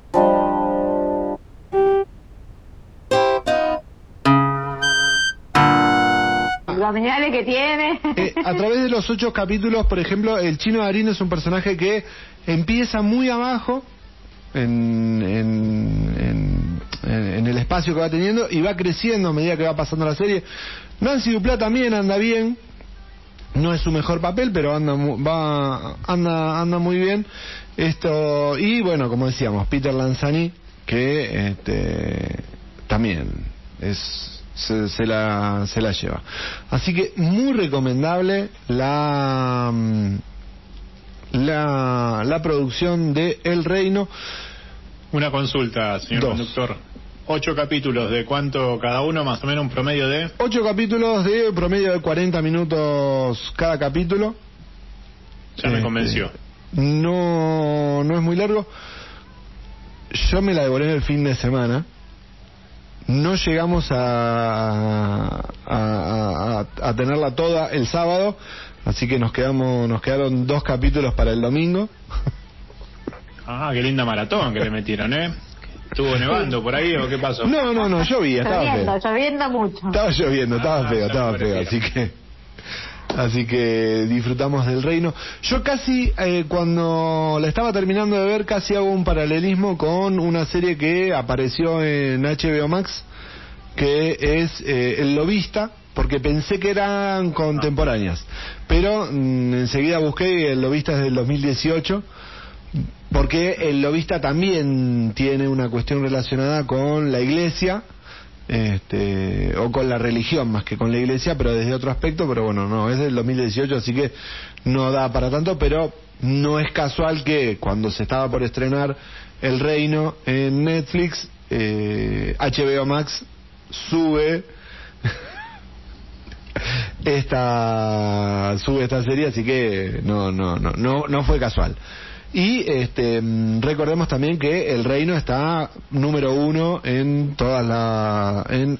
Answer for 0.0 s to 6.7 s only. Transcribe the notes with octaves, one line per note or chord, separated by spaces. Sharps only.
F3 G3 D4 D#5
G4
E4 G4 C5
B3 D#4 F4
C#3
G6
G2 A#2 D3 F#5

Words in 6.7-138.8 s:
abdominales que tiene. Eh, a través de los ocho capítulos, por ejemplo, el chino Darín es un personaje que empieza muy abajo en, en, en- en- en el espacio que va teniendo y va creciendo a medida que va pasando la serie. Nancy Duplá también anda bien. No es su mejor papel, pero anda va anda anda muy bien. Esto y bueno, como decíamos, Peter Lanzani que este, también es se, se la se la lleva. Así que muy recomendable la mm, la, la producción de El Reino. Una consulta, señor Dos. conductor. Ocho capítulos, ¿de cuánto cada uno? Más o menos un promedio de... Ocho capítulos de promedio de 40 minutos cada capítulo. Ya me Este, convenció. No, no es muy largo. Yo me la devoré en el fin de semana. No llegamos a, a, a- a tenerla toda el sábado, así que nos quedamos, nos quedaron dos capítulos para el domingo. Ah, qué linda maratón que le metieron, ¿eh? ¿Estuvo nevando por ahí o qué pasó? No, no, no, llovía, estaba Lloviendo, feo. lloviendo mucho. Estaba lloviendo, estaba Ah, feo, estaba feo, así que así que disfrutamos del reino. Yo casi eh, cuando la estaba terminando de ver casi hago un paralelismo con una serie que apareció en HBO Max que es eh, El Lobista porque pensé que eran contemporáneas, pero mm, enseguida busqué y El Lobista es del 2018 porque el lobista también tiene una cuestión relacionada con la iglesia este, o con la religión más que con la iglesia, pero desde otro aspecto, pero bueno, no, es del 2018, así que no da para tanto, pero no es casual que cuando se estaba por estrenar El Reino en Netflix, eh, HBO Max sube esta sube esta serie así que no no no no no fue casual y este mm, recordemos también que el reino está número uno en toda la en